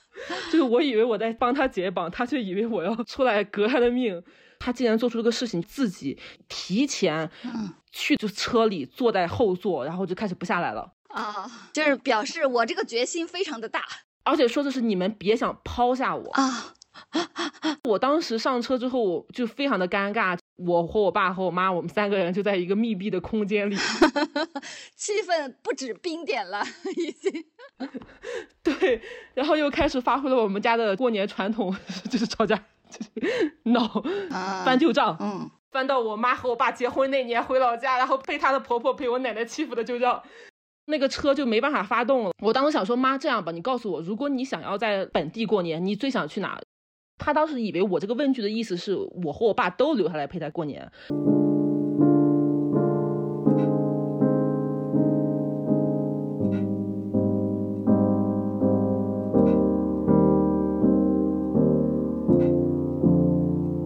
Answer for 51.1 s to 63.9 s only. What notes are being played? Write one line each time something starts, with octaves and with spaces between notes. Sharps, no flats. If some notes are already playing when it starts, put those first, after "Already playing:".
Already playing: D3 G#3 D4 F4
D3 G#3 D4 F4
D3 G#3 D4 F4
D3 G#3 D4 F4
D3 G#3 C4 D#4
D3 G#3 C4 D#4
D3 G#3 C4 D#4
D3 G#3 C4 D#4
G#2 G3 C4 D#4
G#2 G3 C4 D#4
G#2 G3 C4 D#4
G#2 G3 C4 D#4
D#2 D#3 G3 C4
D#2 D#3 G3 C4
D#2 D#3 G3 C4
D#2 D#3 G3 C4
F2 D3 F3 C4
F2 D3 F3 C4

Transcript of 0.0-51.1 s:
就是我以为我在帮她解绑，她却以为我要出来革她的命。她竟然做出这个事情，自己提前去就车里坐在后座，然后就开始不下来了。啊，就是表示我这个决心非常的大，而且说的是你们别想抛下我啊！我当时上车之后，我就非常的尴尬，我和我爸和我妈，我们三个人就在一个密闭的空间里，气氛不止冰点了，已经。对，然后又开始发挥了我们家的过年传统，就是吵架，就是闹，翻旧账，嗯，翻到我妈和我爸结婚那年回老家，然后被她的婆婆被我奶奶欺负的旧账。那个车就没办法发动了。我当时想说，妈，这样吧，你告诉我，如果你想要在本地过年，你最想去哪？他当时以为我这个问句的意思是我和我爸都留下来陪他过年，